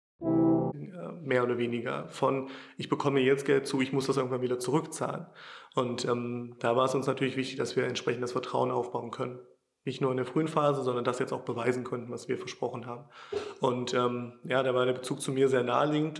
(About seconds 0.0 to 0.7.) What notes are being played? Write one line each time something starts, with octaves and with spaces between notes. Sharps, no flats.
D2 C3 E3 E4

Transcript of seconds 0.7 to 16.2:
mehr oder weniger von, ich bekomme jetzt Geld zu, ich muss das irgendwann wieder zurückzahlen. Und ähm, da war es uns natürlich wichtig, dass wir entsprechend das Vertrauen aufbauen können nicht nur in der frühen Phase, sondern das jetzt auch beweisen könnten, was wir versprochen haben. Und ähm, ja, da war der Bezug zu mir sehr naheliegend.